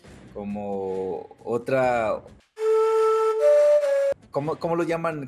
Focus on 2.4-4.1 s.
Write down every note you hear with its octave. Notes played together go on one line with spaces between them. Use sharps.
A4
D5
D5
C#5